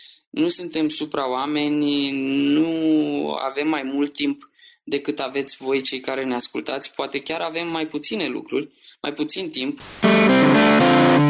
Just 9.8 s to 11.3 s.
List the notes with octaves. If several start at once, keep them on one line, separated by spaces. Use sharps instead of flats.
G3 A3
C4
D3
A3 D4
D3 C4 F4